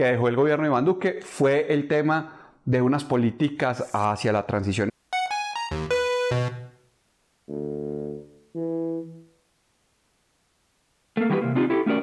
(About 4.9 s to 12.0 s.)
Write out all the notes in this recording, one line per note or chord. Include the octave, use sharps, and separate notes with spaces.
F#5
G#5
A#5
D#2
B4
B2
D2
E3
A3 A#3
E3 G3 F#4 G4 A#4 B4
C3 A#3
C4 D4 D#4 F4 G4
E4 G4 A4
A3 C#4 F#4 A#4 D5